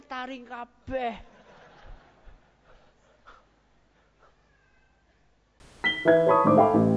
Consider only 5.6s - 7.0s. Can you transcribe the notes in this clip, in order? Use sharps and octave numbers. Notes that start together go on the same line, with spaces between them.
B6 G7
E3 E4 B4 E5 G#6
B4 C#5 A5 B5 C#6 D#6
G#1 A2 D4 C5 D6
A4 F5 G5 B5 D6
A1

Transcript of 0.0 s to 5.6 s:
taring kabeh.